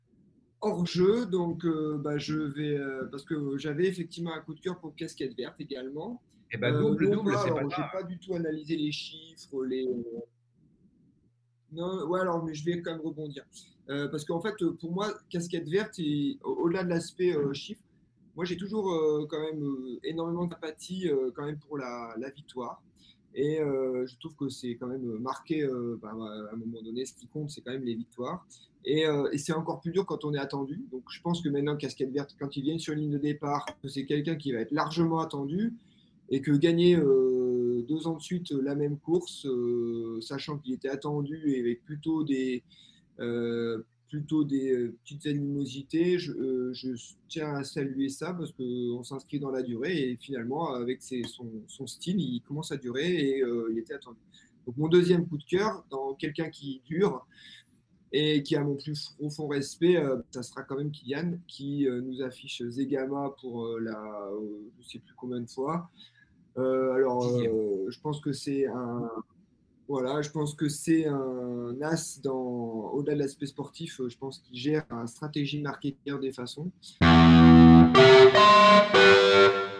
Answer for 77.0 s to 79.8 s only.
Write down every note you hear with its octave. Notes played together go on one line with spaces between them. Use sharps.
E2
G4 E5
D#5 C6
G4 B4